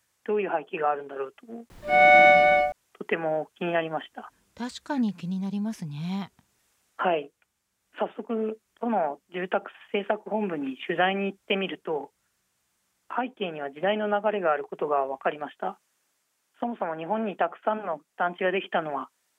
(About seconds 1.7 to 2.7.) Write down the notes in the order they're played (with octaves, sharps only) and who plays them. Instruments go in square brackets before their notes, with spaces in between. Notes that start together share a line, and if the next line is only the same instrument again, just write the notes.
[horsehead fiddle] D5 F#5